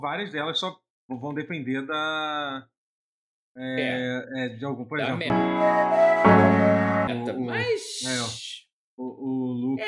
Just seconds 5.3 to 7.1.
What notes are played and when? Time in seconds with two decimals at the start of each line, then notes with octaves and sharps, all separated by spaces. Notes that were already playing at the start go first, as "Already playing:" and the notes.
Already playing: B2 F#3 C#4 E4 G#4
5.57 D#5
5.91 E5
6.15 E5
6.24 G#2 F#3 A3 C#4 D#5
6.36 C#5
6.43 E5
6.48 D#5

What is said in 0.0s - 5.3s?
várias delas só vão depender da. é, é, de algum, por da exemplo,